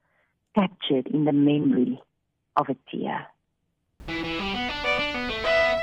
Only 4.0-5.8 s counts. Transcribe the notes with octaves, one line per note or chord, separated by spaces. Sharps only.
E3
E3
G3
B3
D4
B3 D5
D4
B3
A3
B3 E5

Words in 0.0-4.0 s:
captured in the memory of a tear.